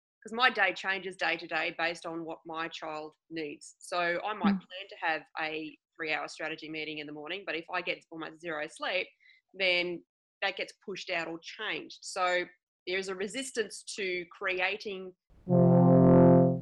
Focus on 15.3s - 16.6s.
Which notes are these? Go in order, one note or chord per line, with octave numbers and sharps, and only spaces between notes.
C3 F3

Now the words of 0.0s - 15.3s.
because my day changes day to day based on what my child needs. So I might mm. plan to have a three hour strategy meeting in the morning, but if I get almost zero sleep, then that gets pushed out or changed. So there's a resistance to creating